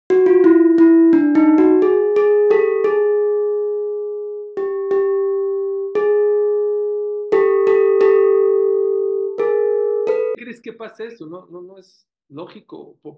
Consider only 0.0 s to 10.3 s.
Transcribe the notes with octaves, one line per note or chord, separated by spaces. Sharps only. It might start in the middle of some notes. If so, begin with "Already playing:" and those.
F#4
F4
E4
E4
D4
D#4
F#4
G#4
G#4
G4 A4
G#4
G4
G4
G#4
G4 A4
G4 A4
G4 A4
G#4 A#4
A4 B4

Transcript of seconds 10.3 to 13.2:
crees que pasa eso? No, no, no es lógico. ¿Por,